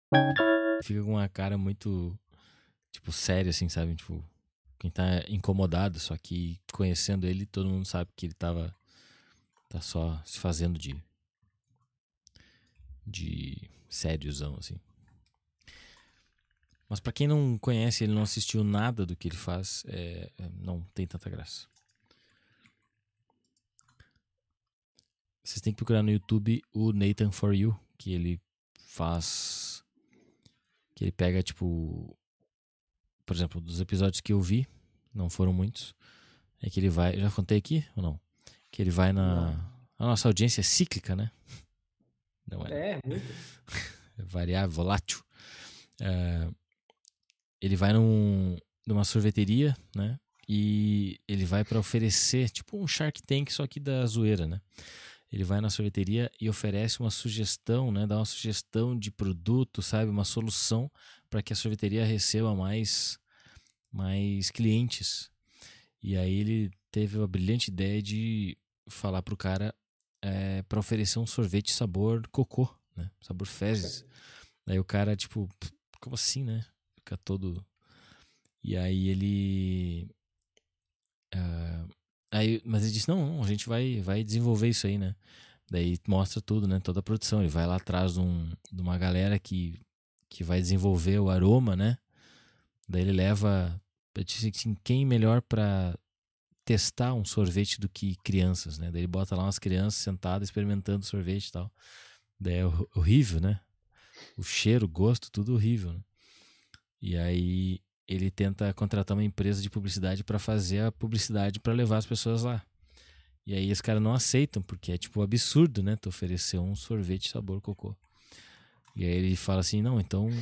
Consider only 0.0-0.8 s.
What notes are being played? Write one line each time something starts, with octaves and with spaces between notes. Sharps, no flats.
C#3 C#4 D#4 G5 G#6
E4 C#5 F6 G#6 A6